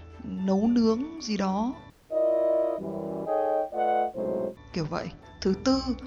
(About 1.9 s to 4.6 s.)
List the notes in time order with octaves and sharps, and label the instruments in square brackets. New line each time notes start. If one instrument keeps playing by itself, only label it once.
[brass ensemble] E4 F4 A#4 D5 D#5
F#2 E3 G3
D#4 G#4 A4 C#5 D#5 G5
A3 F4 B4 D5 D#5 F#5
B1 A2 C3 F#3 G#3 C5